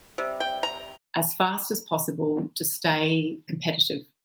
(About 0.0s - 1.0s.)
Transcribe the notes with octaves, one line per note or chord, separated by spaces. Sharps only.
C3 G3
G5
A#5